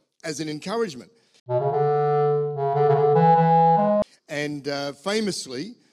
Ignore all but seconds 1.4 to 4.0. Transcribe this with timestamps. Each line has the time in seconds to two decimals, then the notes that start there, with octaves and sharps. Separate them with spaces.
1.49 B2
1.60 C#3
1.72 D3
2.55 C#3
2.74 D3
2.89 C#3
2.95 D3
3.15 E3
3.36 E3
3.77 G#3